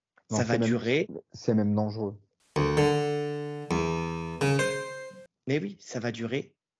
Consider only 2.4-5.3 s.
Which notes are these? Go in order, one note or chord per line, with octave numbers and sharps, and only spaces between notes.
D2
D3
E2
C#3
C5